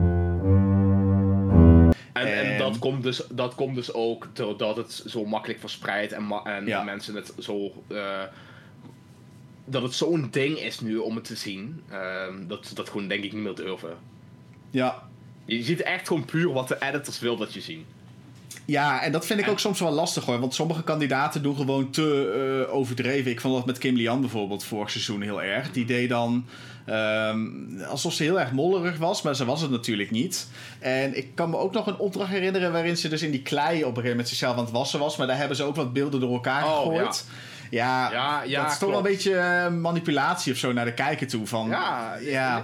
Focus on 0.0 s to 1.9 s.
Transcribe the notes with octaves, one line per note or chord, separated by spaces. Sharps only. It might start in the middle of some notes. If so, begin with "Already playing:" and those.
Already playing: F2
G2
E2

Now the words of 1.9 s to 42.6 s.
En, en En- dat, komt dus, dat komt dus ook doordat het zo makkelijk verspreidt en, ma- en Ja. mensen het zo. eh, dat het zo'n ding is nu om het te zien. ehm, dat ze dat gewoon denk ik niet meer durven. Ja. Je ziet echt gewoon puur wat de editors wil dat je zien. Ja, en dat vind ik En- ook soms wel lastig hoor. Want sommige kandidaten doen gewoon te eh, overdreven. Ik vond dat met Kim Lian bijvoorbeeld vorig seizoen heel erg. Die deed dan ehm, alsof ze heel erg mollerig was, maar ze was het natuurlijk niet. En ik kan me ook nog een opdracht herinneren waarin ze dus in die klei op een gegeven moment zichzelf aan het wassen was. Maar daar hebben ze ook wat beelden door elkaar Oh, gegooid. Ja, Ja, ja, dat is toch wel een beetje eh, manipulatie of zo naar de kijker toe. Van, Ja, ja.